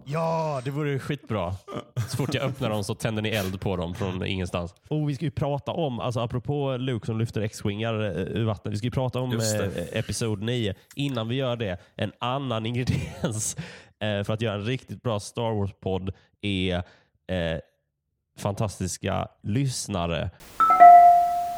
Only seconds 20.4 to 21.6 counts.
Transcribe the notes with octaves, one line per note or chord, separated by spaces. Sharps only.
E6
F#5
F5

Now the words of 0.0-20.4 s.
Ja, det vore skitbra. Så fort jag öppnar dem så tänder ni eld på dem från ingenstans. Och Vi ska ju prata om, alltså apropå Luke som lyfter X-wingar ur vattnet. Vi ska ju prata om eh, episod 9. Innan vi gör det, en annan ingrediens Eh, för att göra en riktigt bra Star Wars-podd är eh, fantastiska lyssnare.